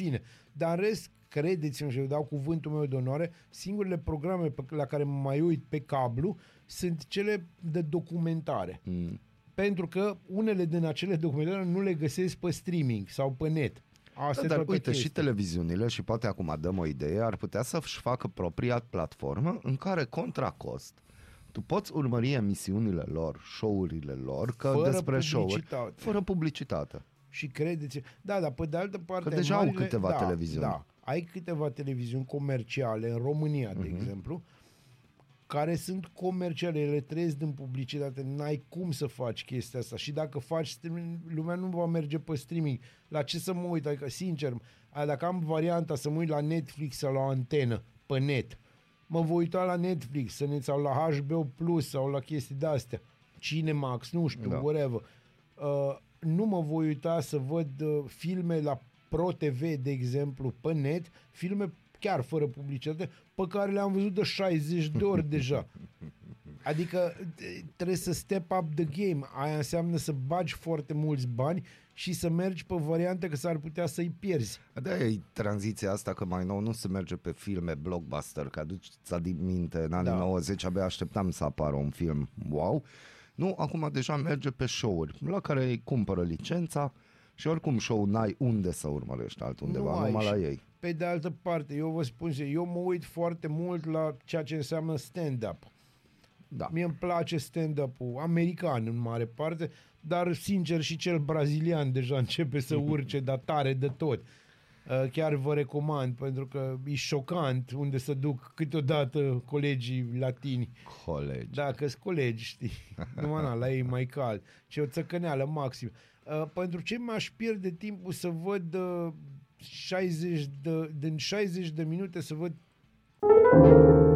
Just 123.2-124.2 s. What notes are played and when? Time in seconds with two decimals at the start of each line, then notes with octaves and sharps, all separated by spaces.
123.23 G#4
123.29 A4
123.37 A#4
123.44 B4
123.51 D#2 C#3 E3 C5
123.64 A4
123.70 A#4
123.89 A4